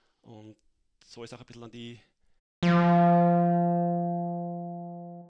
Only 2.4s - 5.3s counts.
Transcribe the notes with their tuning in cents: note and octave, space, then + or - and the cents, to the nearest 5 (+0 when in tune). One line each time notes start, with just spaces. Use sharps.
F3 -15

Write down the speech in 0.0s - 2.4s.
Und so ist auch ein bisschen an die,